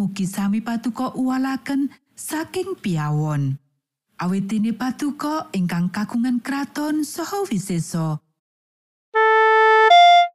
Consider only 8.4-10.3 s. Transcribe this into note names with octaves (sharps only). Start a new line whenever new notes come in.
A4
F5